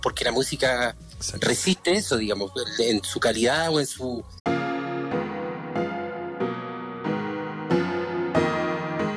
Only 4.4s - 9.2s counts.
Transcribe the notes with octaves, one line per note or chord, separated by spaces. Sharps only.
C#3 F3 A#3 F5
F2 D#3 G#3 B3
F#2 F3 G#3 B3 F5
B2 F#3 A#3
G#2 D#3 G#3 B3
F#2 F3 B3
F2 D#3 A#3 D#5
D#3 G#3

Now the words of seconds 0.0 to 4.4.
porque la música resiste eso digamos en su calidad o en su